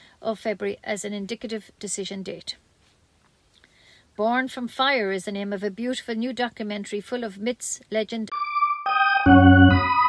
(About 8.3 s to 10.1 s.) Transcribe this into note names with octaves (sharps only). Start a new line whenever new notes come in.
D6
G5 D#6
F#2 C#4 F#5
B5 D#6